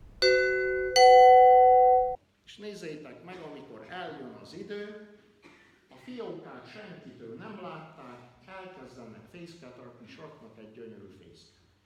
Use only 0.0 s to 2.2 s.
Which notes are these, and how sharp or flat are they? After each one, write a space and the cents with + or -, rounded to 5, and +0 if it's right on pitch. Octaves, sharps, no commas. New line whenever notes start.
F#4 +25 C5 -45
B4 +30 F#5 +25